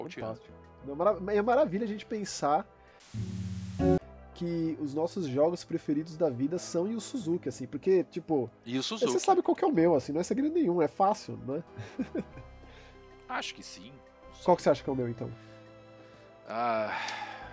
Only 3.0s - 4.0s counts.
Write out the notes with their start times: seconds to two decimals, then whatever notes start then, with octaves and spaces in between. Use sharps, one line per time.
3.14 F#2 A2
3.79 E2 E3 F#3 C#4 F#4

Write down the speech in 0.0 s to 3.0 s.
o OutRun. É, é maravilha a gente pensar